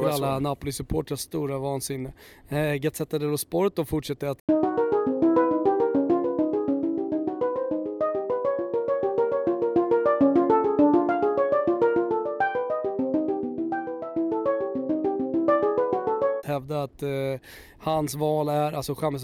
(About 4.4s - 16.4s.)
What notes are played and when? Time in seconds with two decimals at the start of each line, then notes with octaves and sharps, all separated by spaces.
4.49 D#4
4.63 F#4
4.78 A#4
4.92 G#4
5.07 C4
5.22 E4
5.36 B4
5.51 D#4
5.65 G4
5.80 A#4
5.95 C#4
6.10 F4
6.24 B4
6.39 D#4
6.53 G#4
6.68 C#4
6.83 E4
6.98 G4
7.12 D#4
7.27 F#4
7.41 B4
7.56 C5
7.71 D#4
7.86 G#4
8.01 D#5
8.15 G4
8.30 B4
8.45 C#5
8.59 F4
8.74 A#4
8.88 C#5
9.03 G4
9.18 A#4
9.32 C#5
9.47 F4
9.62 A#4
9.76 F4
9.91 A#4
10.06 D5
10.21 C#4
10.36 F4
10.50 A4
10.64 G#4
10.79 D4
10.94 F4
11.09 F5
11.23 G#4
11.38 C#5
11.52 D5
11.67 F4
11.82 A#4
11.96 F4
12.11 A4
12.25 D5
12.40 G5
12.55 B4
12.70 D#5
12.84 G4
12.99 C4
13.14 D#4
13.28 G4
13.43 B3
13.58 E4
13.72 G5
13.87 B4
14.02 E5
14.16 E4
14.32 A4
14.46 C#5
14.61 G4
14.75 C4
14.89 D#4
15.04 G4
15.20 C4
15.34 E4
15.48 D5
15.63 G#4
15.78 B4
15.93 F#4
16.07 A4
16.22 C#5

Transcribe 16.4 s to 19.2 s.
hävda att eh, hans val är, alltså James